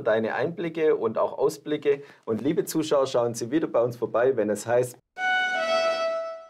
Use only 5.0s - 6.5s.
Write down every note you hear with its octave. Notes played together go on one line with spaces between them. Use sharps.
F#5
E5